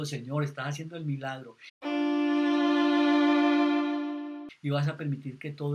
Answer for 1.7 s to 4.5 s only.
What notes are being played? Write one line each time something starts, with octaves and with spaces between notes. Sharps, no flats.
D4 F4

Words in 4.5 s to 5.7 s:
y vas a permitir que todo